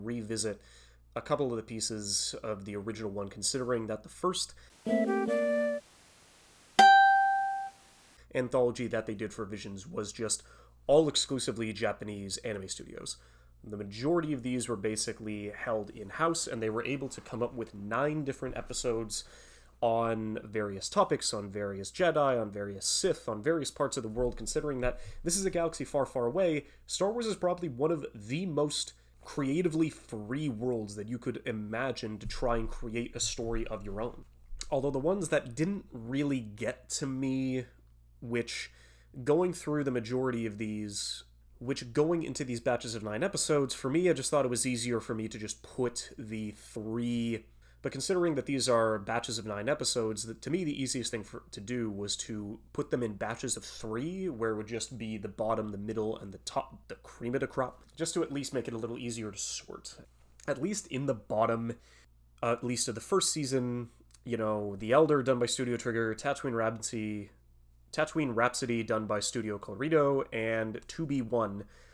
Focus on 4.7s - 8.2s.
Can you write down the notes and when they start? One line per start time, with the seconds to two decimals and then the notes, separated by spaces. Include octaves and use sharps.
4.87 A3 A#3 C4 E5
5.06 G4
5.27 A#3 D5
6.79 G5